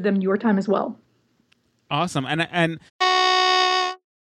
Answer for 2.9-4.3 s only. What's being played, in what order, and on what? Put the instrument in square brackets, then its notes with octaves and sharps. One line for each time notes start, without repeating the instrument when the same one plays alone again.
[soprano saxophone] F#4